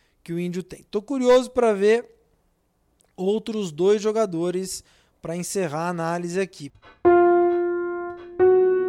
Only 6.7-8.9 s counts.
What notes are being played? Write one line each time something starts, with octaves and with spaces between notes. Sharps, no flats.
F4
F#4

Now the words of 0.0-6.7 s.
que o Índio tem. Tô curioso para ver outros dois jogadores para encerrar a análise aqui.